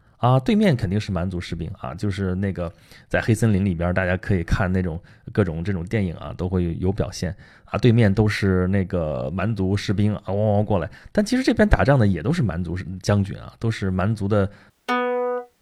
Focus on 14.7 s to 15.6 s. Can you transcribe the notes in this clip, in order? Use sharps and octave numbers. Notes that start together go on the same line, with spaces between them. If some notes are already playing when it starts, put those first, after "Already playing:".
B3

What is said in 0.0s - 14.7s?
啊，对面肯定是蛮族士兵啊，就是那个在黑森林里边，大家可以看那种各种这种电影啊，都会有表现啊。对面都是那个蛮族士兵啊，汪汪过来。但其实这边打仗的也都是蛮族将军啊，都是蛮族的